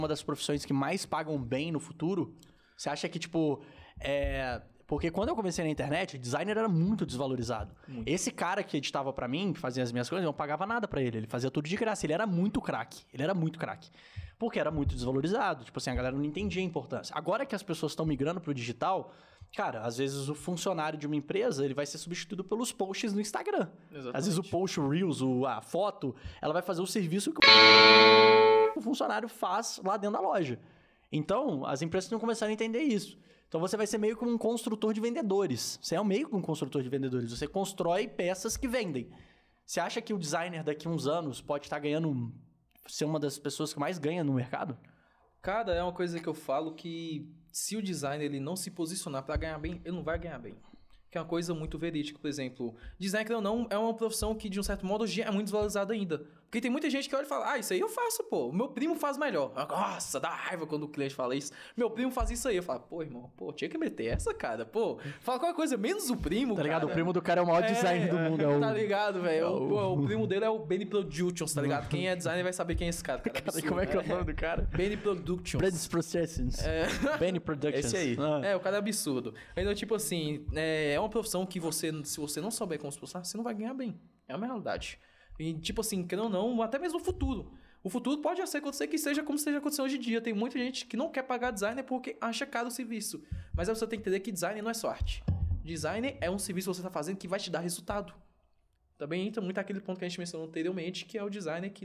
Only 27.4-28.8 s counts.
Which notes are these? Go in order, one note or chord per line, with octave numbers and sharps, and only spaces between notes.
A4 C#5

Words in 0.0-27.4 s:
uma das profissões que mais pagam bem no futuro? Você acha que tipo é porque quando eu comecei na internet, designer era muito desvalorizado. Esse cara que editava pra mim, que fazia as minhas coisas, eu não pagava nada pra ele. Ele fazia tudo de graça. Ele era muito craque. Ele era muito craque. Porque era muito desvalorizado. Tipo assim, a galera não entendia a importância. Agora que as pessoas estão migrando pro digital, cara, às vezes o funcionário de uma empresa, ele vai ser substituído pelos posts no Instagram. Exatamente. Às vezes o post, o Reels, o- a foto, ela vai fazer o serviço que